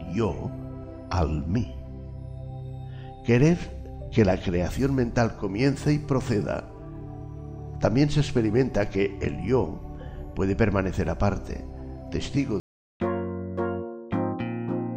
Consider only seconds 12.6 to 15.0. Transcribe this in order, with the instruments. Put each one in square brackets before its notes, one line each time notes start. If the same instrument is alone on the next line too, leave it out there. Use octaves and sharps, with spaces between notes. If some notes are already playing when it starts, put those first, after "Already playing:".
[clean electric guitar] F#2 [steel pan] A#3 F4 A#4 C#5
[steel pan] A#3 F4 A#4 C#5
[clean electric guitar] G#2 [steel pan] F3 C4 D#4
[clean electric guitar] A#2
[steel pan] F3 C4 D#4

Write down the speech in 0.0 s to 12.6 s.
yo al mí. Querer que la creación mental comience y proceda. También se experimenta que el yo puede permanecer aparte, testigo